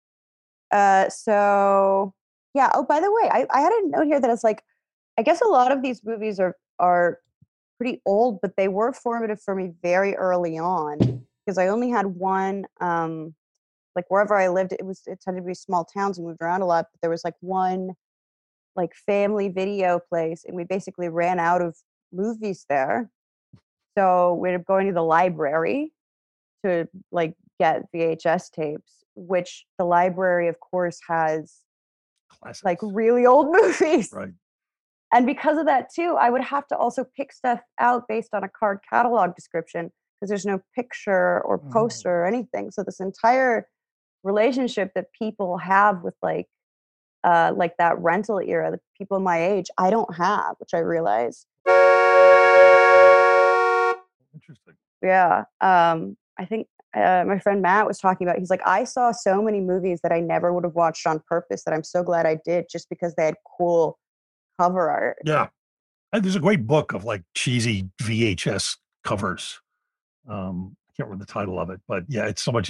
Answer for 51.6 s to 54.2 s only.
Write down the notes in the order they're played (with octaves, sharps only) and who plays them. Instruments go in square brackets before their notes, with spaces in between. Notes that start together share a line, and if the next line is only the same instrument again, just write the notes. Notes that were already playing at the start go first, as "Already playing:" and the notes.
[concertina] F#4 A#4 [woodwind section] C#5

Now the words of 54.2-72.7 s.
Interesting. Yeah. Um, I think uh, my friend Matt was talking about. He's like, I saw so many movies that I never would have watched on purpose that I'm so glad I did, just because they had cool cover art. Yeah. And there's a great book of like cheesy VHS covers. Um, I can't remember the title of it, but yeah, it's so much.